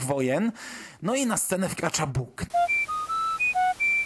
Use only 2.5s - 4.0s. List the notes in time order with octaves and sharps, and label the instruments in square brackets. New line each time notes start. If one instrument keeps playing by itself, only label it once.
[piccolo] F5
D7
D#6
E6
D#7
F#5
D7